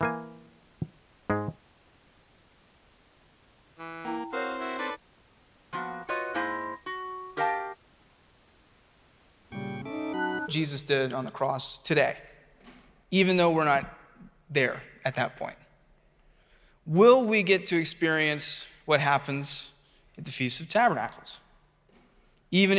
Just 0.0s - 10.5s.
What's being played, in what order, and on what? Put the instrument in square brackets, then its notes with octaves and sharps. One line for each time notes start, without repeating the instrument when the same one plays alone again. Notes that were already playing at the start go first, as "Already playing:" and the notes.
[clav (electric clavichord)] E3 A#3 G#5
G#2 G#3
[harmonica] E3
[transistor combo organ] A#3 [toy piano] E4 G5
[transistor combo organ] C4 C5 [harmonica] F#4 F5 [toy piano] A#4 C#5
[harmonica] E4 F#4
[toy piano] D#4 [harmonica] A4 B4 D5
[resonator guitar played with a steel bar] F3 A#3 B3 F#4
F4 F#4 B4 C#5 D#5
G#2 G#3 A#3 E4 C5 G#5
F#4
G4 A#4 D#5 F5 G5 A5
[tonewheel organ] A#2 G5 C#6 [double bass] C#3 G3
[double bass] C#4 D#4 [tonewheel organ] A4 E5 D6
[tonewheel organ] F#3 F#4 B5 [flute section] A5 F#6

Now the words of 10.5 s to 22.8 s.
Jesus did on the cross today, even though we're not there at that point? Will we get to experience what happens at the Feast of Tabernacles? Even